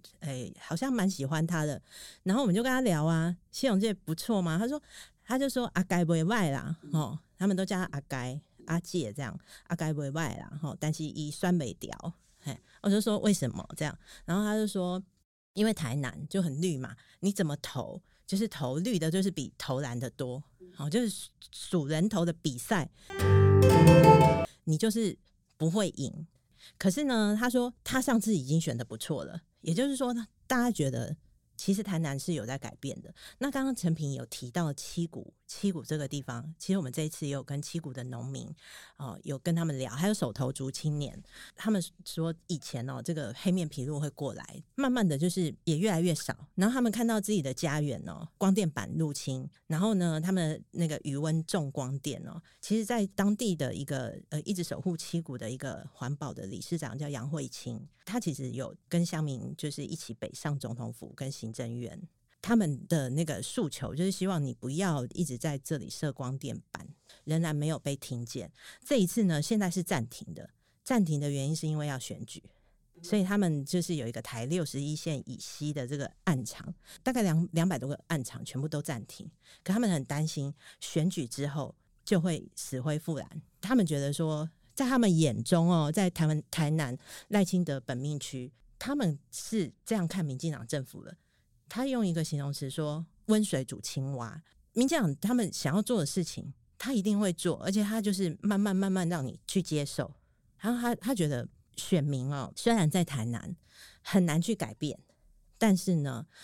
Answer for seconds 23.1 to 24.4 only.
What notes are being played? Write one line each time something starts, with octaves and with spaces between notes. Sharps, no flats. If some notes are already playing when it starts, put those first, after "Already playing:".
Already playing: G4
G2 D3
C5
D2 C3 E3 A4
C5
A4
D3 E4